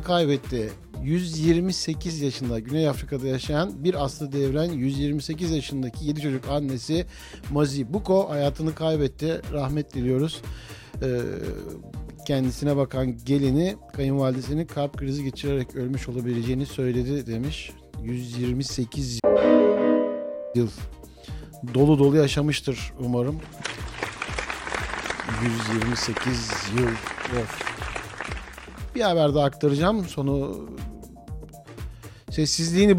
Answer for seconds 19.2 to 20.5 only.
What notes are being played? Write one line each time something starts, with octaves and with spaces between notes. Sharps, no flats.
G#3 C5 D5
B3 D#4
G#3
B3 D#4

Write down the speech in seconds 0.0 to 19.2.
kaybetti. 128 yaşında Güney Afrika'da yaşayan bir aslı devren 128 yaşındaki 7 çocuk annesi Mazibuko hayatını kaybetti. Rahmet diliyoruz. Ee, kendisine bakan gelini kayınvalidesinin kalp krizi geçirerek ölmüş olabileceğini söyledi demiş. 128